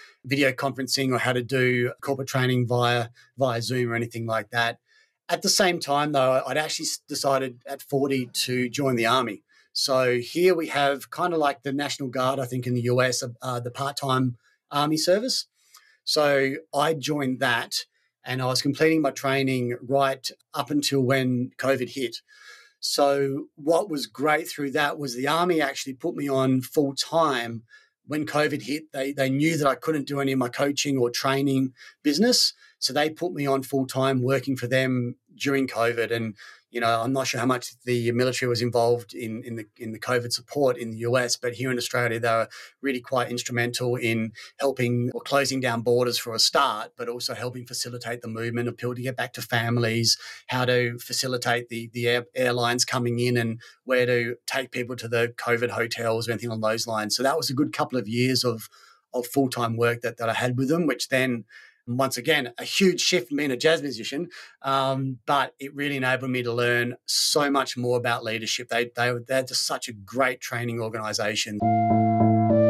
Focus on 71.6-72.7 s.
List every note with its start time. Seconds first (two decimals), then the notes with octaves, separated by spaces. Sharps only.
71.61 A2 F5
71.90 A2
72.20 A2
72.50 A2 D5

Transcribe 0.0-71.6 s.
video conferencing or how to do corporate training via via Zoom or anything like that. At the same time, though, I'd actually decided at 40 to join the army. So here we have kind of like the National Guard, I think, in the US, uh, the part time army service. So I joined that and I was completing my training right up until when COVID hit. So what was great through that was the army actually put me on full time when COVID hit. They they knew that I couldn't do any of my coaching or training business, so they put me on full time working for them during COVID. And you know, I'm not sure how much the military was involved in, in the in the COVID support in the US, but here in Australia, they were really quite instrumental in helping or closing down borders for a start, but also helping facilitate the movement of people to get back to families, how to facilitate the the air, airlines coming in, and where to take people to the COVID hotels or anything on those lines. So that was a good couple of years of of full time work that, that I had with them, which then once again, a huge shift from being a jazz musician, um, but it really enabled me to learn so much more about leadership. They, they, they're just such a great training organization.